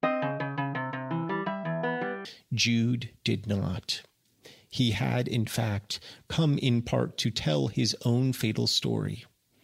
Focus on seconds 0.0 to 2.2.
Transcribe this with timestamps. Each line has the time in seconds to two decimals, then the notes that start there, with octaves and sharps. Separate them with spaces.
0.03 C4 D#5
0.22 C#3
0.40 C#3
0.58 C#3
0.75 C3
0.93 C3
1.11 E3
1.29 G3
1.46 G3 E5
1.65 E2
1.83 B3
2.01 G3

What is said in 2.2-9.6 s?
Jude did not. He had, in fact, come in part to tell his own fatal story.